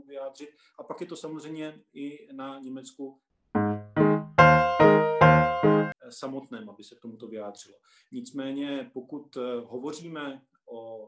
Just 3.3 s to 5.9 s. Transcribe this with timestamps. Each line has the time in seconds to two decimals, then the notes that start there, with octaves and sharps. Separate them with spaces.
3.55 G#2
3.97 D#3 G#3
4.38 D#2 C5 F5
4.79 D#3 G#3 A#4 D#5
5.21 D#2 C5 F5
5.63 D#3 G#3